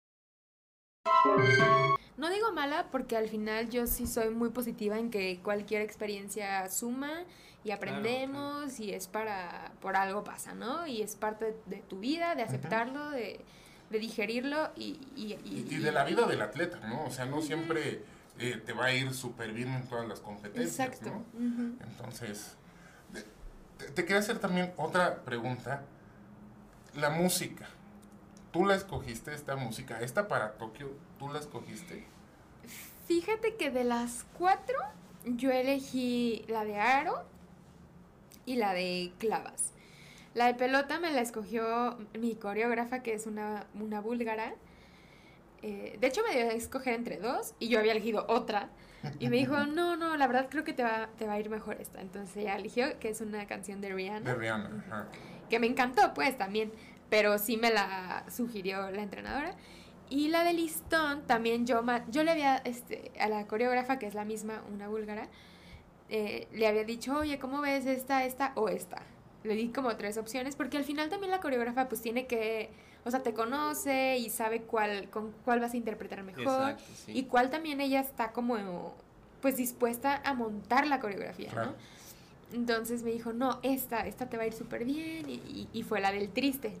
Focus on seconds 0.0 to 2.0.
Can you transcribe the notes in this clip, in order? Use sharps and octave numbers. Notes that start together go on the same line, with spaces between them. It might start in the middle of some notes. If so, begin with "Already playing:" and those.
E5 B5 C6 E6
C#4 G4 G#4 D5 D#5
B2 G6 C7 C#7
C#3 E4 D5 C#6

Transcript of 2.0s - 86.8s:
No digo mala porque al final yo sí soy muy positiva en que cualquier experiencia suma y aprendemos y es para, por algo pasa, ¿no? Y es parte de tu vida, de aceptarlo, de, digerirlo y y, y, de la vida del atleta, ¿no? O sea, no siempre eh, te va a ir súper bien en todas las competencias. Exacto. ¿no? Entonces, te, quería hacer también otra pregunta. La música. ¿Tú la escogiste esta música? ¿Esta para Tokio? ¿Tú la escogiste? Fíjate que de las cuatro, yo elegí la de Aro y la de Clavas. La de pelota me la escogió mi coreógrafa, que es una, una búlgara. Eh, de hecho, me dio a escoger entre dos y yo había elegido otra. Y me dijo, no, no, la verdad creo que te va, te va a ir mejor esta. Entonces ella eligió, que es una canción de Rihanna. De Rihanna, Que me encantó, pues, también. Pero sí me la sugirió la entrenadora. Y la de Listón, también yo, yo le había, este, a la coreógrafa, que es la misma, una búlgara, eh, le había dicho, oye, ¿cómo ves esta, esta o esta? Le di como tres opciones, porque al final también la coreógrafa pues tiene que o sea, te conoce y sabe cuál, con cuál vas a interpretar mejor. Y cuál también ella está como, pues dispuesta a montar la coreografía, ¿no? Entonces me dijo, no, esta, esta te va a ir súper bien. Y, fue la del triste.